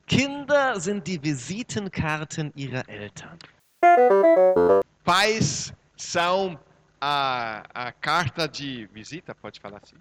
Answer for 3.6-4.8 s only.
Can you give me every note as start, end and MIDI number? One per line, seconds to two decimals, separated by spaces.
3.82 3.94 65
3.97 4.05 59
4.10 4.21 55
4.23 4.33 64
4.36 4.50 54
4.56 4.67 41
4.68 4.79 43